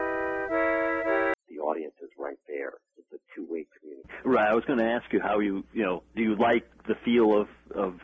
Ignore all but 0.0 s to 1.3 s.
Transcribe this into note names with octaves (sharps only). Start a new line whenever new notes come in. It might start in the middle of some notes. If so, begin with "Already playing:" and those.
Already playing: E4 G4 B4 D#5
E4 A#4 C#5 E5
E4 G4 A#4 C#5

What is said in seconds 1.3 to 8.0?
the audience is right there. It's a two-way communication. Right. I was going to ask you how you, you know, do you like the feel of of